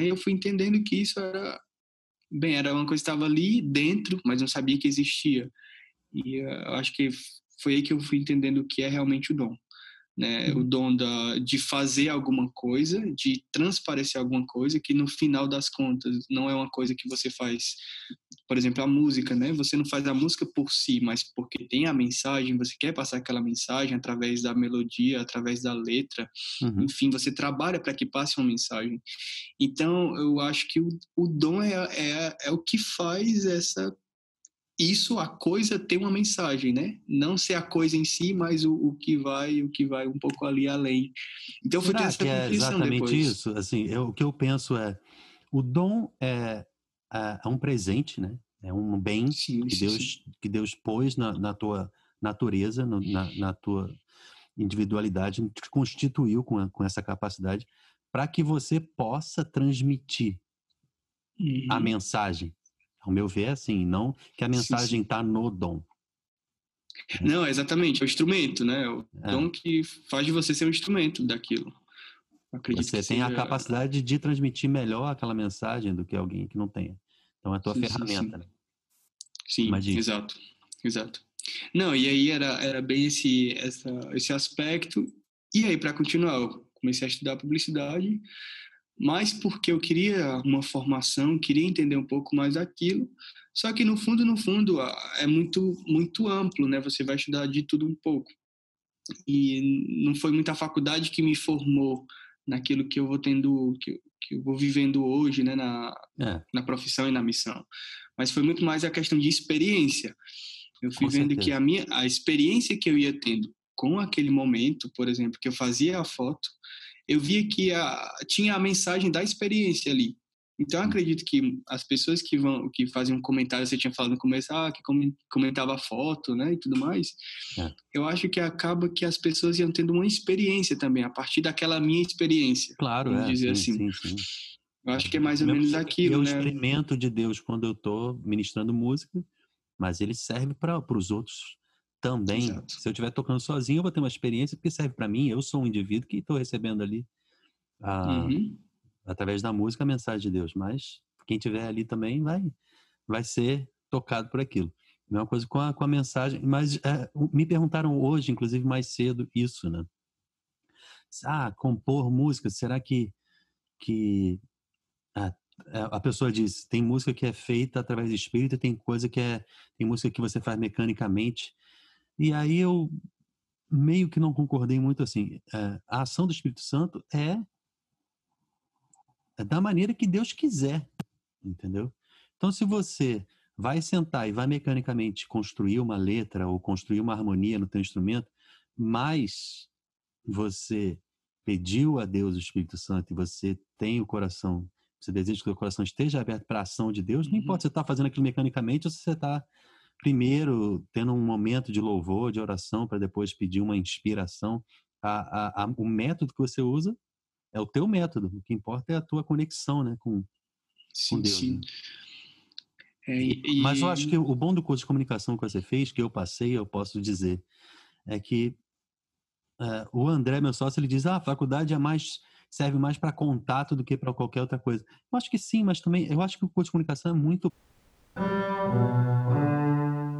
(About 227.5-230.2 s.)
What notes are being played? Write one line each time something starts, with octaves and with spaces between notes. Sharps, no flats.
G3
B2
D3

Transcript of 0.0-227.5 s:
E eu fui entendendo que isso era, bem, era uma coisa que estava ali dentro, mas não sabia que existia. E uh, eu acho que foi aí que eu fui entendendo o que é realmente o dom né, o dom da, de fazer alguma coisa, de transparecer alguma coisa, que no final das contas não é uma coisa que você faz, por exemplo, a música, né? Você não faz a música por si, mas porque tem a mensagem, você quer passar aquela mensagem através da melodia, através da letra, uhum. enfim, você trabalha para que passe uma mensagem. Então, eu acho que o, o dom é, é, é o que faz essa isso a coisa tem uma mensagem, né? Não ser a coisa em si, mas o, o que vai, o que vai um pouco ali além. Então foi essa que é exatamente depois. isso. Assim, eu, o que eu penso é o dom é, é, é um presente, né? É um bem sim, que, sim, Deus, sim. que Deus pôs na, na tua natureza, no, na, na tua individualidade, te constituiu com, a, com essa capacidade para que você possa transmitir uhum. a mensagem ao meu ver, é assim, não que a mensagem está no dom. Não, exatamente, é o instrumento, né? O é. dom que faz de você ser um instrumento daquilo. Acredito você tem seja... a capacidade de transmitir melhor aquela mensagem do que alguém que não tenha. Então é a tua sim, ferramenta, sim, sim. né? Sim, Imagina. exato, exato. Não, e aí era, era bem esse, essa, esse aspecto. E aí, para continuar, eu comecei a estudar publicidade, mas porque eu queria uma formação, queria entender um pouco mais daquilo. Só que no fundo, no fundo, é muito muito amplo, né? Você vai estudar de tudo um pouco. E não foi muita faculdade que me formou naquilo que eu vou tendo, que, que eu vou vivendo hoje, né, na, é. na profissão e na missão. Mas foi muito mais a questão de experiência. Eu fui com vendo certeza. que a minha a experiência que eu ia tendo com aquele momento, por exemplo, que eu fazia a foto, eu via que a, tinha a mensagem da experiência ali. Então, eu acredito que as pessoas que vão, que fazem um comentário, você tinha falado no começo, ah, que comentava a foto, né, e tudo mais, é. eu acho que acaba que as pessoas iam tendo uma experiência também, a partir daquela minha experiência. Claro, é, dizer sim, assim. Sim, sim. Eu acho que é mais ou menos aquilo, né? Eu experimento de Deus quando eu estou ministrando música, mas ele serve para os outros também. Exato. Se eu estiver tocando sozinho, eu vou ter uma experiência porque serve para mim. Eu sou um indivíduo que estou recebendo ali, a, uhum. através da música, a mensagem de Deus. Mas quem estiver ali também vai, vai ser tocado por aquilo. Mesma coisa com a, com a mensagem. Mas é, me perguntaram hoje, inclusive mais cedo, isso, né? Ah, compor música, será que, que a, a pessoa diz, tem música que é feita através do espírito, tem coisa que é, tem música que você faz mecanicamente. E aí eu meio que não concordei muito assim. É, a ação do Espírito Santo é, é da maneira que Deus quiser, entendeu? Então, se você vai sentar e vai mecanicamente construir uma letra ou construir uma harmonia no teu instrumento, mas você pediu a Deus o Espírito Santo e você tem o coração, você deseja que o coração esteja aberto para a ação de Deus, não uhum. importa se você está fazendo aquilo mecanicamente ou se você está primeiro tendo um momento de louvor, de oração, para depois pedir uma inspiração. A, a, a, o método que você usa é o teu método. O que importa é a tua conexão, né, com, sim, com Deus. Sim. Né? É, e... Mas eu acho que o bom do curso de comunicação que você fez, que eu passei, eu posso dizer, é que uh, o André, meu sócio, ele diz: ah, a faculdade é mais serve mais para contato do que para qualquer outra coisa. Eu acho que sim, mas também eu acho que o curso de comunicação é muito